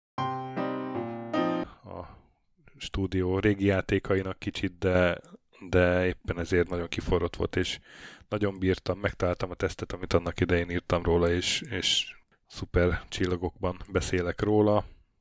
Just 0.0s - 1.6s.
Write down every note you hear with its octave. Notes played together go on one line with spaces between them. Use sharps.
C3 G5 C6
G3 C4 D#4
A#2
F3 C4 D#4